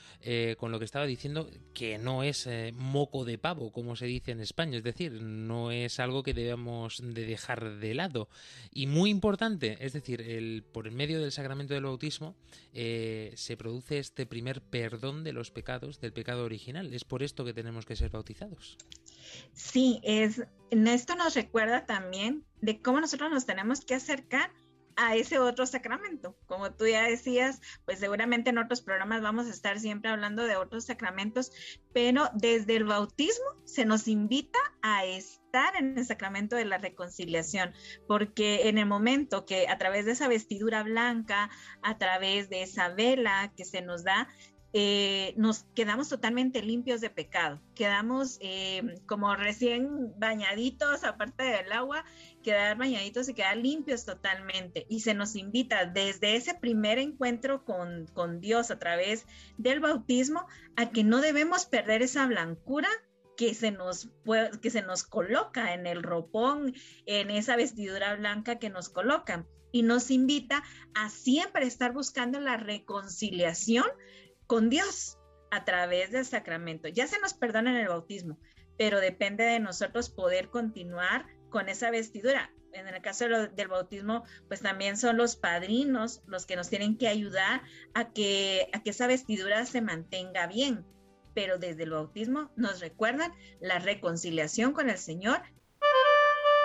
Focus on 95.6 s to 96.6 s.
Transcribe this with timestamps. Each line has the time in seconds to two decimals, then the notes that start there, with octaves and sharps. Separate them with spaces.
95.82 D5
95.93 C5
96.04 D5
96.44 D5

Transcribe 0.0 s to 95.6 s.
eh, con lo que estaba diciendo, que no es moco de pavo, como se dice en España, es decir, no es algo que debamos de dejar de lado. Y muy importante, es decir, el, por el medio del sacramento del bautismo se produce este primer perdón de los pecados, del pecado original. Es por esto que tenemos que ser bautizados. Sí, es, esto nos recuerda también de cómo nosotros nos tenemos que acercar a ese otro sacramento. Como tú ya decías, pues seguramente en otros programas vamos a estar siempre hablando de otros sacramentos, pero desde el bautismo se nos invita a estar en el sacramento de la reconciliación, porque en el momento que a través de esa vestidura blanca, a través de esa vela que se nos da, eh, nos quedamos totalmente limpios de pecado, quedamos eh, como recién bañaditos, aparte del agua, quedar bañaditos y quedar limpios totalmente. Y se nos invita desde ese primer encuentro con, con Dios a través del bautismo a que no debemos perder esa blancura que se nos que se nos coloca en el ropón, en esa vestidura blanca que nos colocan y nos invita a siempre estar buscando la reconciliación con Dios a través del sacramento. Ya se nos perdona en el bautismo, pero depende de nosotros poder continuar con esa vestidura. En el caso del bautismo, pues también son los padrinos los que nos tienen que ayudar a que, a que esa vestidura se mantenga bien. Pero desde el bautismo nos recuerdan la reconciliación con el Señor